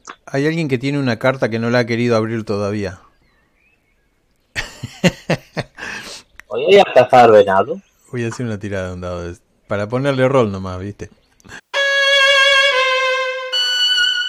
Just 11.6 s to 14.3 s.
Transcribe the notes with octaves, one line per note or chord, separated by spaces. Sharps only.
C#5
C5
F#6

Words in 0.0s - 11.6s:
Hay alguien que tiene una carta que no la ha querido abrir todavía. Hoy voy a cazar venado. Voy a hacer una tirada de un dado. de- Para ponerle rol nomás, ¿viste?